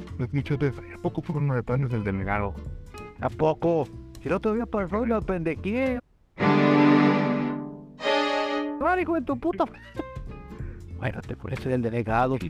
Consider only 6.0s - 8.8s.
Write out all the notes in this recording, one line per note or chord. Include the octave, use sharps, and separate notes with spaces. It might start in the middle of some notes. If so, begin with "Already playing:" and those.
D3 E3 G3 G#3 B3 D4
D4 G#4 C#5 D#5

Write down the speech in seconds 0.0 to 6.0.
pues ¿a poco fueron nueve años del delegado? ¿A poco? Si el otro día pasó y lo pendequé.